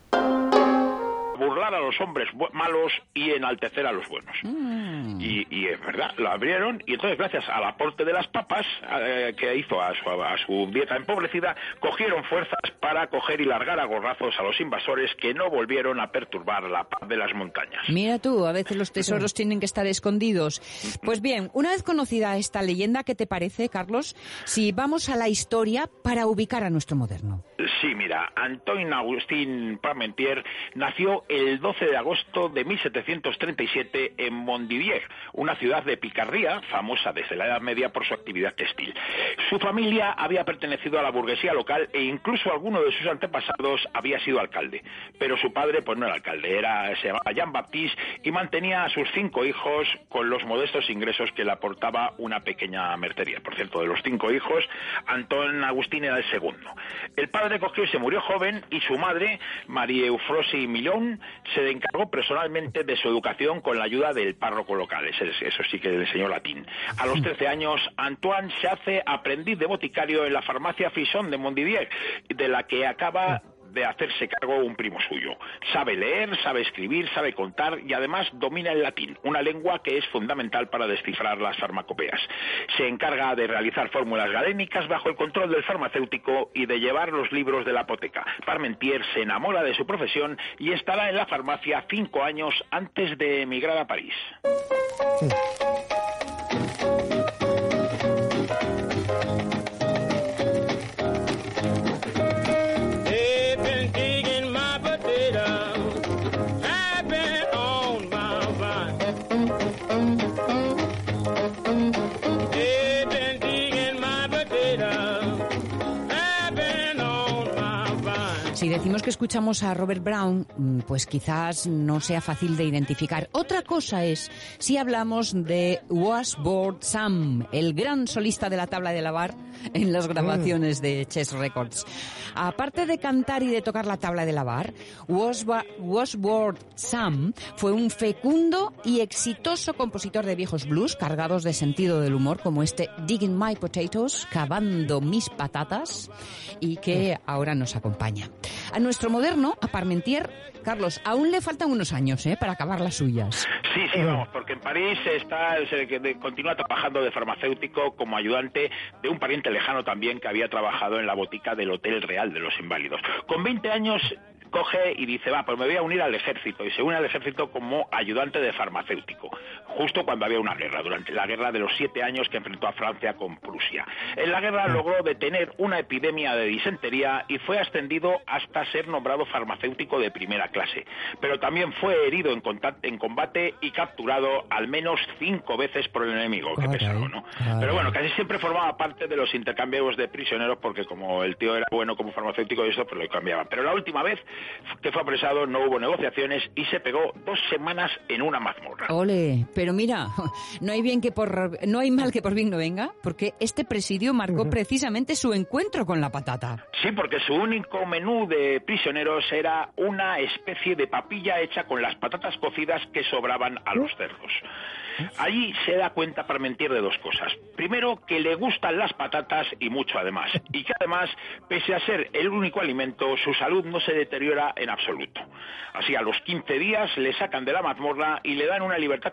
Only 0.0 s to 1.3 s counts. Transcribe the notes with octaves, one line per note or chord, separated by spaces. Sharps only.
C4 C5 F5
C4 G#4 C#5
A#4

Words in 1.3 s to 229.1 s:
burlar a los hombres malos y enaltecer a los buenos. Mm. Y, y es verdad, lo abrieron y entonces gracias al aporte de las papas eh, que hizo a su, a su dieta empobrecida, cogieron fuerzas para coger y largar a gorrazos a los invasores que no volvieron a perturbar la paz de las montañas. Mira tú, a veces los tesoros tienen que estar escondidos. Pues bien, una vez conocida esta leyenda, ¿qué te parece, Carlos? Si vamos a la historia para ubicar a nuestro moderno. Sí, mira, Antoine Agustín Parmentier nació el 12 de agosto de 1737 en Montdidier, una ciudad de Picardía, famosa desde la Edad Media por su actividad textil. Su familia había pertenecido a la burguesía local e incluso alguno de sus antepasados había sido alcalde. Pero su padre, pues no era alcalde, era, se llamaba Jean Baptiste y mantenía a sus cinco hijos con los modestos ingresos que le aportaba una pequeña mercería. Por cierto, de los cinco hijos, Antón Agustín era el segundo. El padre cogió y se murió joven y su madre, María Millón, se encargó personalmente de su educación con la ayuda del párroco local. Eso sí que le enseñó latín. A los 13 años, Antoine se hace aprendiz de boticario en la farmacia Fisson de Montdidier, de la que acaba de hacerse cargo un primo suyo. Sabe leer, sabe escribir, sabe contar y además domina el latín, una lengua que es fundamental para descifrar las farmacopeas. Se encarga de realizar fórmulas galénicas bajo el control del farmacéutico y de llevar los libros de la apoteca. Parmentier se enamora de su profesión y estará en la farmacia cinco años antes de emigrar a París. Decimos que escuchamos a Robert Brown, mm, pues quizás no sea fácil de identificar. Otra cosa es si hablamos de Washboard Sam, el gran solista de la tabla de lavar en las grabaciones de Chess Records. Aparte de cantar y de tocar la tabla de lavar, Washboard Sam fue un fecundo y exitoso compositor de viejos blues cargados de sentido del humor como este Digging My Potatoes, cavando mis patatas, y que ahora nos acompaña. A nuestro moderno, a Parmentier, Carlos, aún le faltan unos años ¿eh? para acabar las suyas. Sí, sí, vamos, porque en París está, se continúa trabajando de farmacéutico como ayudante de un pariente lejano también que había trabajado en la botica del Hotel Real de los Inválidos. Con 20 años coge y dice, va, pues me voy a unir al ejército, y se une al ejército como ayudante de farmacéutico, justo cuando había una guerra, durante la guerra de los siete años que enfrentó a Francia con Prusia. En la guerra logró detener una epidemia de disentería y fue ascendido hasta ser nombrado farmacéutico de primera clase, pero también fue herido en, contact- en combate y capturado al menos cinco veces por el enemigo, que pesado, ¿no? Pero bueno, casi siempre formaba parte de los intercambios de prisioneros porque como el tío era bueno como farmacéutico y eso, pues lo cambiaban. Pero la última vez que fue apresado no hubo negociaciones y se pegó dos semanas en una mazmorra. Ole, pero mira, no hay bien que por no hay mal que por bien no venga, porque este presidio marcó precisamente su encuentro con la patata. Sí, porque su único menú de prisioneros era una especie de papilla hecha con las patatas cocidas que sobraban a los cerdos. Allí se da cuenta Parmentier de dos cosas. Primero, que le gustan las patatas y mucho además. Y que además, pese a ser el único alimento, su salud no se deteriora en absoluto. Así, a los 15 días le sacan de la mazmorra y le dan una libertad